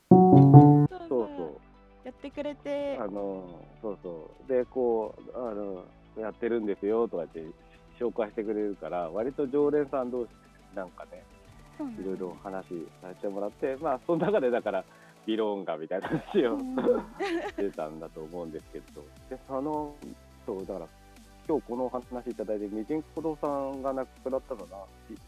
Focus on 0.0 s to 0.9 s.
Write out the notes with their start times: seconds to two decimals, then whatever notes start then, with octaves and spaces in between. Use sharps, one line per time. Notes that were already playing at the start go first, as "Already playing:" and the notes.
0.11 F#3
0.32 C#3
0.54 D3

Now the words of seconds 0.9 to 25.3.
そそう。うそう。やってくれて。あの、そうそう。で、こう、あの、やってるんですよとかって紹介してくれるから、割と常連さん同士でなんかね、いろいろ話させてもらって、まあ、その中でだから、ビローンがみたいな話をうん。してたんだと思うんですけど、で、その、そう、だから、今日このお話いただいて、ミジンコ堂さんが亡くなったのが、